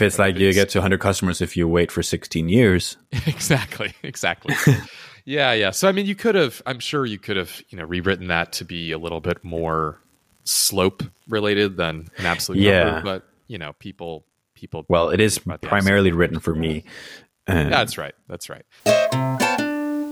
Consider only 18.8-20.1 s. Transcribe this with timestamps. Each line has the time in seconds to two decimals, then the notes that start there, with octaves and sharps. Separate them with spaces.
18.86 C5 C#5 D#5 E5
19.12 C3
19.40 B3 C5 C#5 F5 G5 A5
19.58 D4